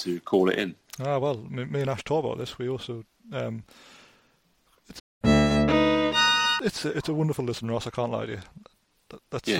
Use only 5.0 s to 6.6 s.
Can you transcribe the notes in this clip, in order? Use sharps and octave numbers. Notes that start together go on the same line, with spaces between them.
D2 E5
D#4 B4
A#5 D#6 F#6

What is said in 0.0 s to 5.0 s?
to call it in. Ah well, me, me and Ash talk about this. We also um, it's